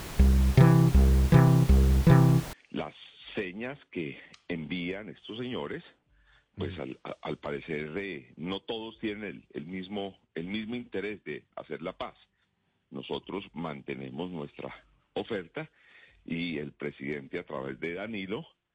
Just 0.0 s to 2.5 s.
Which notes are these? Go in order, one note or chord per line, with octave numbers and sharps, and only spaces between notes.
C2
C3 E3
C2
C3 E3
C2
C3 E3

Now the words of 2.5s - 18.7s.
las señas que envían estos señores, pues al, parecer eh, no todos tienen el, mismo, el mismo interés de hacer la paz. Nosotros mantenemos nuestra oferta y el presidente a través de Danilo